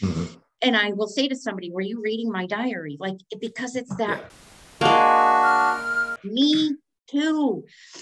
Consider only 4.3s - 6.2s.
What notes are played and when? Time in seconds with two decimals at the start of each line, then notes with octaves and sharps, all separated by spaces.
4.81 G#3 A#3 D4 F#4
5.43 F6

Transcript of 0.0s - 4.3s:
Mm-hmm. And I will say to somebody, "Were you reading my diary?" Like because it's that